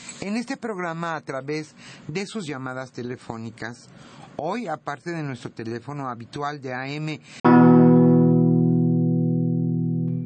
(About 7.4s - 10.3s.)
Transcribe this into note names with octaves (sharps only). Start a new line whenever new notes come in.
B2 E3 B3